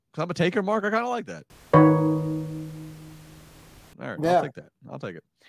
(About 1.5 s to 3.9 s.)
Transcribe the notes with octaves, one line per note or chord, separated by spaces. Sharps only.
D#3 D#4 B4 C#5